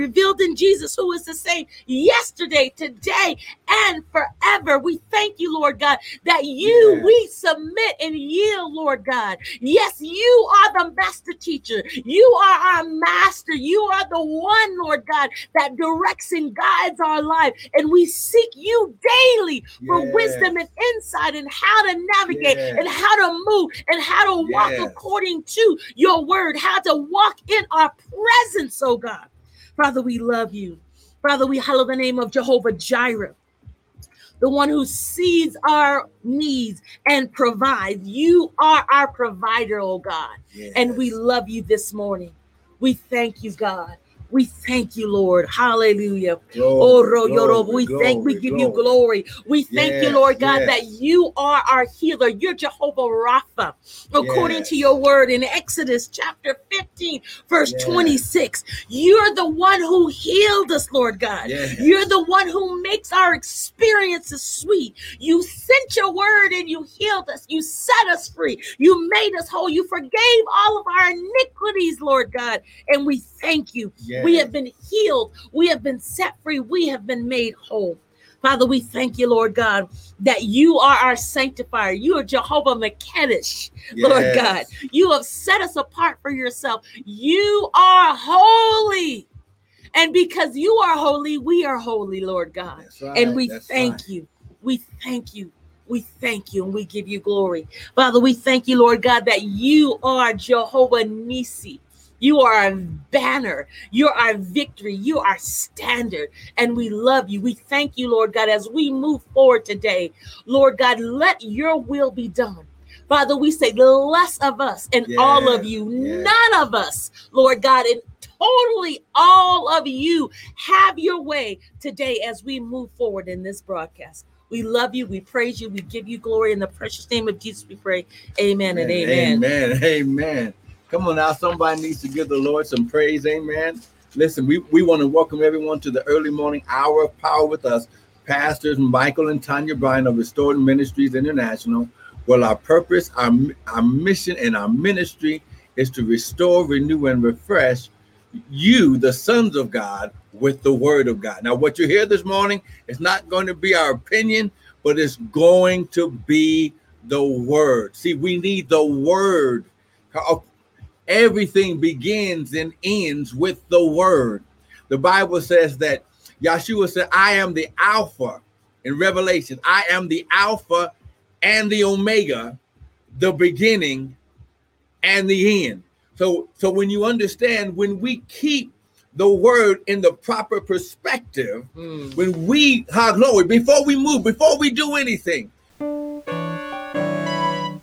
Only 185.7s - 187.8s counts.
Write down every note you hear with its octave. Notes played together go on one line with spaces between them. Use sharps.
D4
E3 D4 B4 C#5
G5
D#3 E3 F#3 D4 C#5
B5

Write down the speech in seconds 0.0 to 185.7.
revealed in Jesus, who is the same yesterday, today, and forever. We thank you, Lord God, that you, Yes. we submit and yield, Lord God. Yes, you are the master teacher. You are our master. You are the one, Lord God, that directs and guides our life. And we seek you daily for Yes. wisdom and insight and how to navigate Yes. and how to move and how to walk according to your word, how to walk in our presence, oh God. Father, we love you. Father, we hallow the name of Jehovah Jireh the one who sees our needs and provides. You are our provider, oh God. And we love you this morning. We thank you, God. We thank you, Lord. Hallelujah. Oh, Glory, ro- yo- ro- glory, we thank, we glory, give you glory. We thank you, Lord God, yes. that you are our healer. You're Jehovah Rapha, according Yes. to your word in Exodus chapter 15, verse Yes. 26. You're the one who healed us, Lord God. Yes. You're the one who makes our experiences sweet. You sent your word and you healed us. You set us free. You made us whole. You forgave all of our iniquities, Lord God. And we thank you. We have been healed. We have been set free. We have been made whole. Father, we thank you, Lord God, that you are our sanctifier. You are Jehovah Makedesh, Lord God. You have set us apart for yourself. You are holy. And because you are holy, we are holy, Lord God. Right, and we that's thank right. you. We thank you. We thank you and we give you glory. Father, we thank you, Lord God, that you are Jehovah Nissi. You are our banner. You're our victory. You are standard. And we love you. We thank you, Lord God, as we move forward today. Lord God, let your will be done. Father, we say less of us and all of you, yes. none of us, Lord God, and totally all of you have your way today as we move forward in this broadcast. We love you. We praise you. We give you glory in the precious name of Jesus. We pray. Amen and amen. Amen. Amen. Come on now. Somebody needs to give the Lord some praise. Amen. Listen, we, we want to welcome everyone to the early morning hour of power with us. Pastors Michael and Tanya Bryan of Restored Ministries International. Well, our purpose, our, our mission, and our ministry is to restore, renew, and refresh you, the sons of God, with the word of God. Now, what you hear this morning is not going to be our opinion, but it's going to be the word. See, we need the word. Everything begins and ends with the word. The Bible says that Yeshua said, I am the Alpha in Revelation. I am the Alpha and the Omega, the beginning and the end. So, so when you understand, when we keep the word in the proper perspective, Mm. when we have glory, before we move, before we do anything,